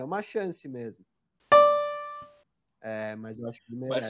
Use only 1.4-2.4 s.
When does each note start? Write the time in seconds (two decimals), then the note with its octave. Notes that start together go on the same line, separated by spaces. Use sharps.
1.52 D5